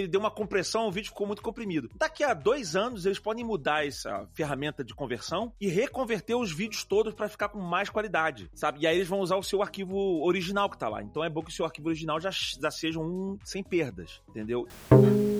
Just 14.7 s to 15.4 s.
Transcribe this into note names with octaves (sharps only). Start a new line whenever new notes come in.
C3 G#3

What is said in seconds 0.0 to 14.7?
ele deu uma compressão, o vídeo ficou muito comprimido. Daqui a dois anos eles podem mudar essa ferramenta de conversão e reconverter os vídeos todos para ficar com mais qualidade, sabe? E aí eles vão usar o seu arquivo original que tá lá. Então é bom que o seu arquivo original já, já seja um sem perdas, entendeu?